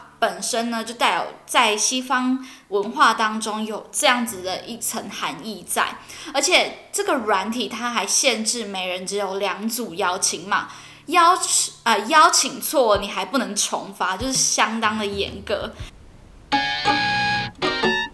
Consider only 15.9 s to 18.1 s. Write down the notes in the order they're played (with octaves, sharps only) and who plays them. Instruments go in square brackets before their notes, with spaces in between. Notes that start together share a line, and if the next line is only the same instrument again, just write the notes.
[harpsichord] C#4 [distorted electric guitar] D5 F#5 [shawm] G#5
[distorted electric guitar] B1 A2 [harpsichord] D4 G#4 C#5 [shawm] G#5
[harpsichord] F#3 D#4 D5 [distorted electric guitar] C4 [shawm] A#4
[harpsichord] F#3 A3 [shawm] A5 [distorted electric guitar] A#5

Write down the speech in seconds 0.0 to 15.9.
本身呢，就带有在西方文化当中有这样子的一层含义在。而且，这个软体它还限制每人只有两组邀请码，邀请啊邀请错你还不能重发，就是相当的严格。